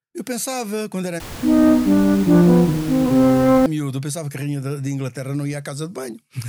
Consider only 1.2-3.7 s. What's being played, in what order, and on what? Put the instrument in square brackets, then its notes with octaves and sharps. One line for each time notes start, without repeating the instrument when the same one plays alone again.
[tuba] B3 [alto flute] D#4
[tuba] G3 [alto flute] D4
[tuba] F3 [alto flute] D4
[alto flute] B3
[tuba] D#3
[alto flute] C4
B3
[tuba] C3 [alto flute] C4